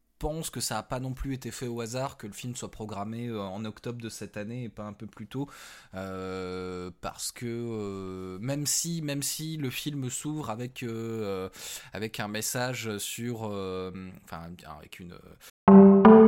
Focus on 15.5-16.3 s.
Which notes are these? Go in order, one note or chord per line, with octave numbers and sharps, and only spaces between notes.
G3
A3